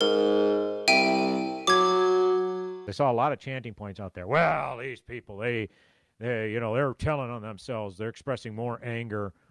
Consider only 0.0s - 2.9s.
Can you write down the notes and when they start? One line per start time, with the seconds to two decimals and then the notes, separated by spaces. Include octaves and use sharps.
0.01 G#2 A#4
0.88 C2 E5 G5 D#7
1.67 F#3 D6 G#6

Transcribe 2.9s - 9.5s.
I saw a lot of chanting points out there. Well, these people, they, they, you know, they're telling on themselves. They're expressing more anger